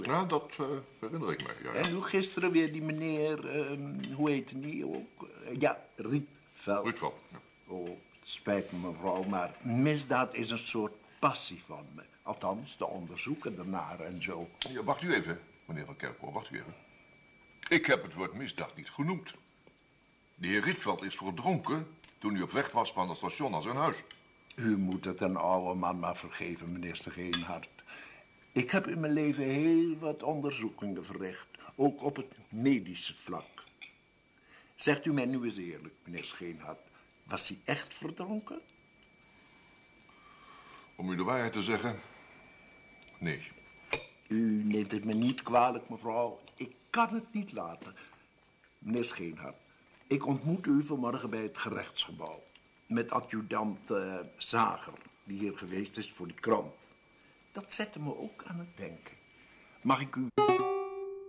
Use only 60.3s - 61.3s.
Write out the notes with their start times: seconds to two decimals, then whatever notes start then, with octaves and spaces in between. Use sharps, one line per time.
60.38 G#4
60.48 F#4
60.59 G4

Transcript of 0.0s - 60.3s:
Ja, dat eh, herinner ik me. Ja. En hoe gisteren weer die meneer, ehm, hoe heette die ook? Ja, Goed. Ja. Oh, Spijt me, mevrouw, maar misdaad is een soort passie van me. Althans, de onderzoeken ernaar en zo. Ja, wacht u even, meneer Van Kerkhoff, wacht u even. Ik heb het woord misdaad niet genoemd. De heer Rietveld is verdronken toen hij op weg was van het station naar zijn huis. U moet het een oude man maar vergeven, meneer Steenhart. Ik heb in mijn leven heel wat onderzoekingen verricht, ook op het medische vlak. Zegt u mij nu eens eerlijk, meneer Scheenhart, was hij echt verdronken? Om u de waarheid te zeggen, nee. U neemt het me niet kwalijk, mevrouw. Ik kan het niet laten. Meneer Scheenhart, ik ontmoette u vanmorgen bij het gerechtsgebouw. Met adjudant eh, Zager, die hier geweest is voor die krant. Dat zette me ook aan het denken. Mag ik u